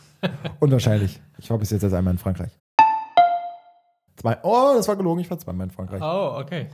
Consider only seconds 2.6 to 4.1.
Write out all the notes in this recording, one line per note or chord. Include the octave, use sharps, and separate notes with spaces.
A5
F5